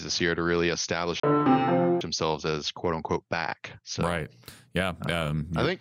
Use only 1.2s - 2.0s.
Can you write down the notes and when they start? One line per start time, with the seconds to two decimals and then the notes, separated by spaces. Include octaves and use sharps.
1.23 D3
1.46 C3
1.68 F3